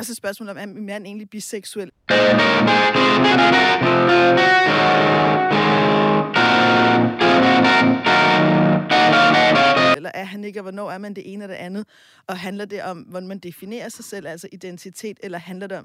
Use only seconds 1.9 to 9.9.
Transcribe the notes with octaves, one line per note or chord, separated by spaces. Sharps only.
A#2 G#3 D#4 C5 D#5
A#4 C#5
G#4 C5
C3 F3 C4 G#4 C5
G#4
F#4
F4 G#4
F#4 A#4
C3 F3 C4
F4
F#4
D#3 G#3 C#4
D#3 G#3 C#4
A#2 F3 C4 D#4 F#4 A#4
A#2 F3 C4 D#4 F4 G#4
F#4
F#4 A#4
D#3 F#3 A#3 D#4 F#4 A#4
D#3 F#3 A#3 D#4 D#5 F#5
C#5 F5
D#5 F#5
C#5 F5
C3 F3 D#5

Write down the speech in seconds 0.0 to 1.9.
også et spørgsmål om, er man egentlig biseksuel,